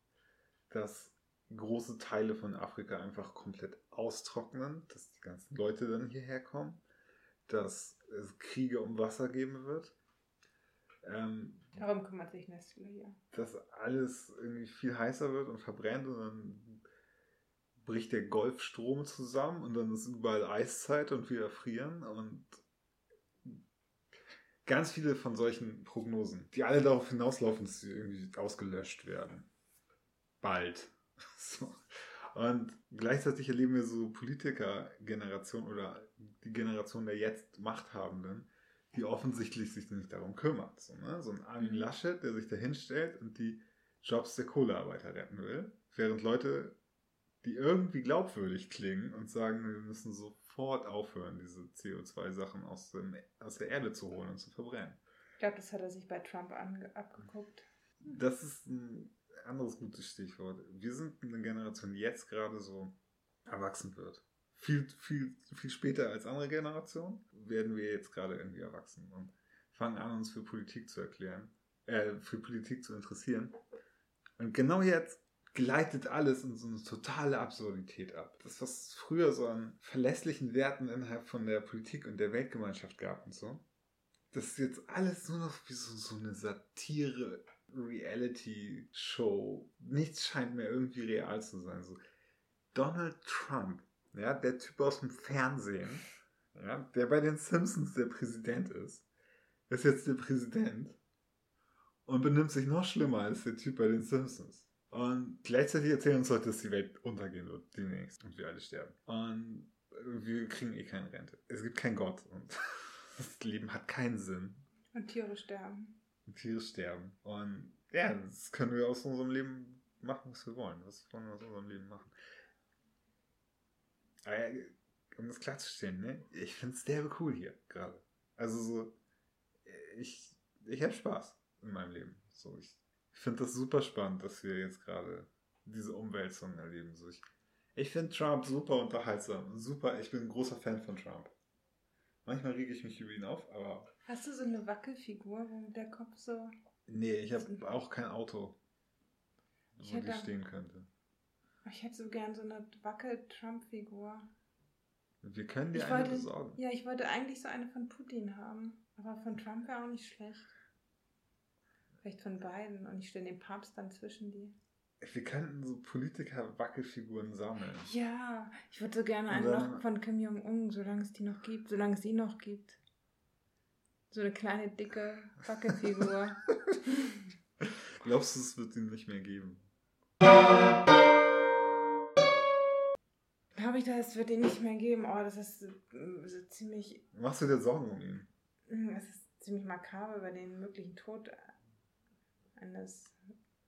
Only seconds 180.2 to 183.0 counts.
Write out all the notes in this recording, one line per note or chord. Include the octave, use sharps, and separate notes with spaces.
F3 A#3
D4 A#4 C5
C#5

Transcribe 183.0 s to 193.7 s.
Glaube ich, das wird ihn nicht mehr geben. Oh, das ist so ziemlich. Machst du dir Sorgen um ihn? Hm, Es ist ziemlich makaber, über den möglichen Tod eines